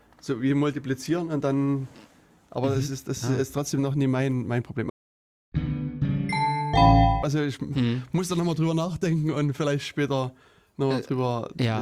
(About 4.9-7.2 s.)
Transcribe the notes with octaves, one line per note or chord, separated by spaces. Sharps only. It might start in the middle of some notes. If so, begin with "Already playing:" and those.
D2 D3 B3
C#3 F3 G3
D3 A5 C7
A1 C#4 F5 G5 B5